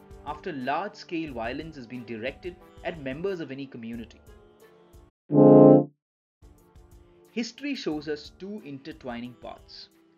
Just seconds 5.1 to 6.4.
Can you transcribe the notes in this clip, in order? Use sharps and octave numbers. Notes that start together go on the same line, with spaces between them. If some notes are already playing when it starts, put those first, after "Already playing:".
D3 F3 G#3 C4